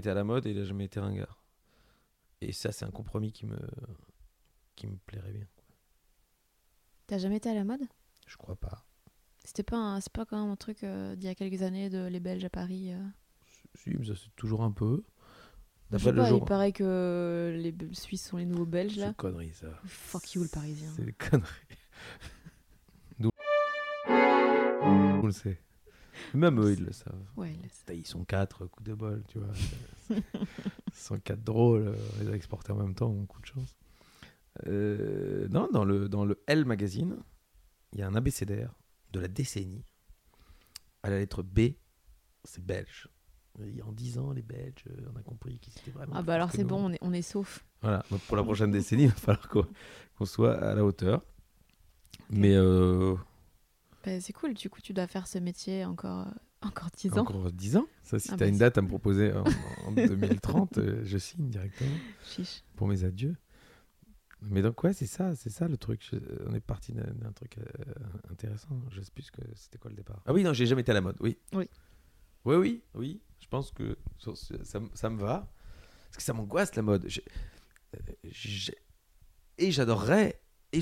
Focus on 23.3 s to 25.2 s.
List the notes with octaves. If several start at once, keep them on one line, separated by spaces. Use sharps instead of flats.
D5
B3 C#4 F#4 G#4 A4
G2 D3 G#4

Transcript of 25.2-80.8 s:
on le sait. Même eux, ils le savent. Ouais, le- Ils sont quatre, coup de bol, tu vois. Ils sont quatre drôles, euh, on les a exportés en même temps, coup de chance. Euh, non, dans le, dans le L Magazine, il y a un abécédaire de la décennie. À la lettre B, c'est belge. Et en 10 ans, les Belges, euh, on a compris qu'ils étaient vraiment. Ah bah alors c'est bon, on est, on est sauf. Voilà, donc pour la prochaine décennie, il va falloir qu'on soit à la hauteur. Mais euh, Bah, c'est cool, du coup tu dois faire ce métier encore, euh, encore 10 ans. encore 10 ans. Ça, si Ah tu as bah, une date à me proposer en, en 2030, euh, je signe directement Chiche. pour mes adieux. Mais donc, ouais, c'est ça, c'est ça le truc. Je- on est parti d'un truc euh, intéressant. Je sais plus que c'était quoi le départ. Ah oui, non, j'ai jamais été à la mode, oui. Oui. Oui, oui, oui. Je pense que ça, ça me- ça me va. Parce que ça m'angoisse la mode. Et j'adorerais, et